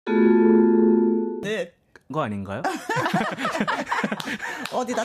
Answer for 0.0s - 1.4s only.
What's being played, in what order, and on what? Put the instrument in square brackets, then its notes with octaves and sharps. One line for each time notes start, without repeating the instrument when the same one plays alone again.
[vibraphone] A3 B3 F4 F#4 G#4 A4